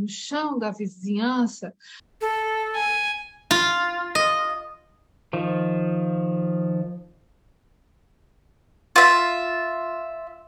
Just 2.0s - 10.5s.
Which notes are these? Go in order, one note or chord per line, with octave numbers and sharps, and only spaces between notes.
A4
G#5
F4
D#5
D#3 F3
F4 E5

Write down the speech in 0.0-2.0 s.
no chão da vizinhança,